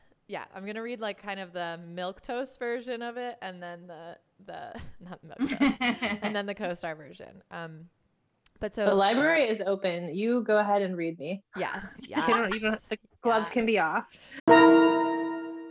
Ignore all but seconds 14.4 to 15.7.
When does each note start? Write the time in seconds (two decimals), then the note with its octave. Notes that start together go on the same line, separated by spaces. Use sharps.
14.48 E4 A#4 A#5